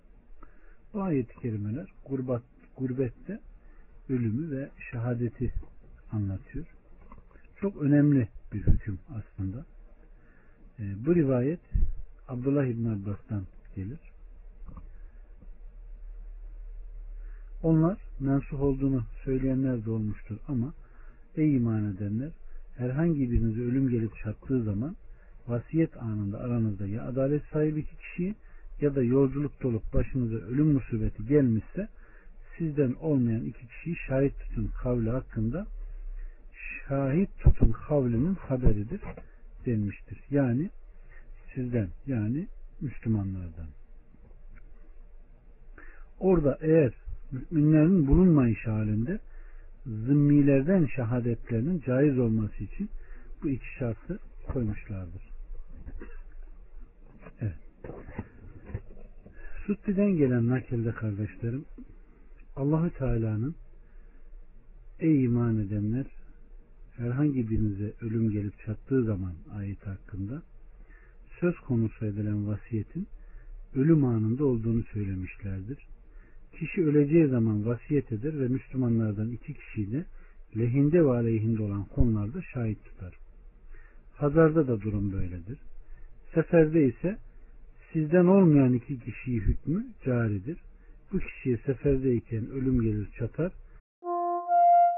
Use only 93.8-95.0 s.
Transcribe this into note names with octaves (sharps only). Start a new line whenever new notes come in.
F4
F5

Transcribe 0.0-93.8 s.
Bu ayet-i kerimeler gurbat, gurbette ölümü ve şehadeti anlatıyor. Çok önemli bir hüküm aslında. E, bu rivayet Abdullah İbn Abbas'tan gelir. Onlar mensuh olduğunu söyleyenler de olmuştur ama ey iman edenler herhangi birinize ölüm gelip çattığı zaman vasiyet anında aranızda ya adalet sahibi iki kişi ya da yolculuk olup başınıza ölüm musibeti gelmişse sizden olmayan iki kişiyi şahit tutun kavli hakkında şahit tutun kavlinin haberidir denmiştir. Yani sizden yani Müslümanlardan. Orada eğer müminlerin bulunmayış halinde zımmilerden şehadetlerinin caiz olması için bu iki şartı koymuşlardır. Evet. Sutti'den gelen nakilde kardeşlerim Allahü Teala'nın ey iman edenler herhangi birinize ölüm gelip çattığı zaman ayet hakkında söz konusu edilen vasiyetin ölüm anında olduğunu söylemişlerdir. Kişi öleceği zaman vasiyet eder ve Müslümanlardan iki kişiyi de lehinde ve aleyhinde olan konularda şahit tutar. Hazarda da durum böyledir. Seferde ise sizden olmayan iki kişiyi hükmü caridir. Bu kişiye seferdeyken ölüm gelir çatar.